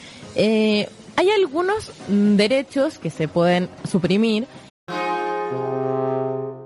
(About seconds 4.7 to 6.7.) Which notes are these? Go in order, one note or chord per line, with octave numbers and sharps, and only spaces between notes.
F3 G#3 D#4
C3